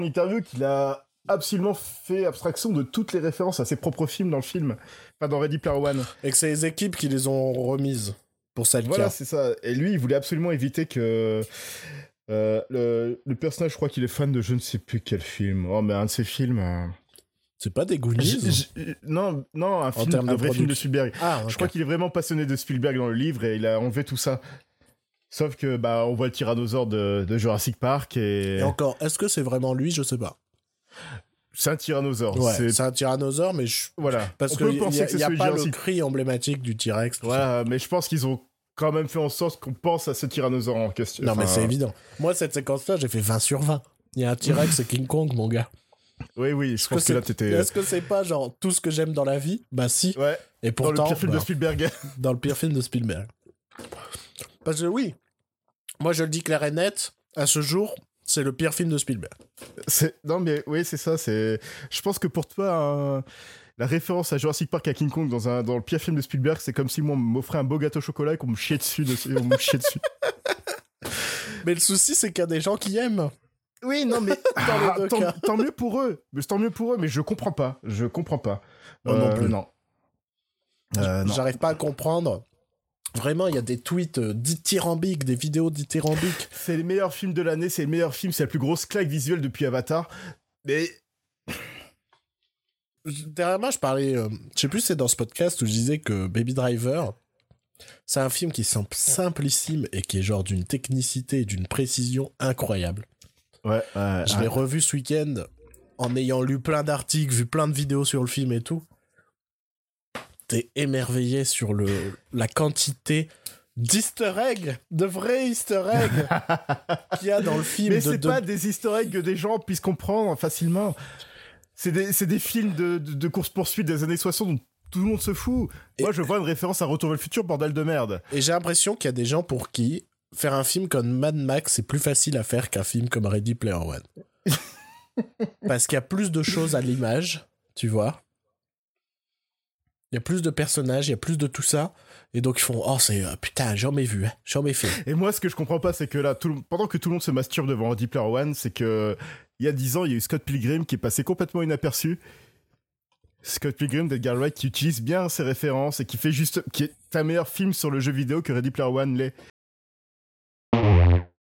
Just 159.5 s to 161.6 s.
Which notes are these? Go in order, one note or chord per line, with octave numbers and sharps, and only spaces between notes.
A#2
G#2
F2